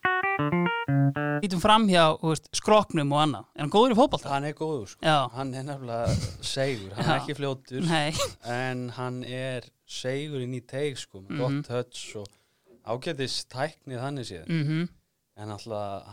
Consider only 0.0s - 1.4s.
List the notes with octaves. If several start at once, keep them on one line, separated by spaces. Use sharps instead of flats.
F#4
G4
D3
F3
A#4
C#3
D3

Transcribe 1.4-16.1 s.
lítum fram hjá, veist, skroknum og annað, er hann góður í fótbolta? Hann er góður, sko. Hann er nefnilega segur. Hann er Já. ekki fljótur. nei, en hann er segurinn í teig sko, með Mhm. gott höts og ágætis tæknið þannig séð mhm, en alltaf